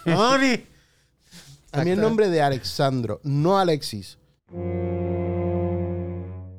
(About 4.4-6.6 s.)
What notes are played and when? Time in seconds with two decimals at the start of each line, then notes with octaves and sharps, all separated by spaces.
4.51 F#2 F3